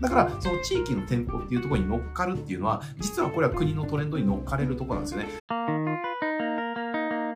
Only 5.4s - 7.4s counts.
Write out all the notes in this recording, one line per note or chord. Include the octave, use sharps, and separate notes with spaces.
A#3
D#3
F4
B4
D#4
A#3
A#4
A#3
D#4
A#3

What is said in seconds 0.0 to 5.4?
だから、その地域の店舗っていうところに乗っかるっていうのは、実はこれは国のトレンドに乗っかれるところなんですよね。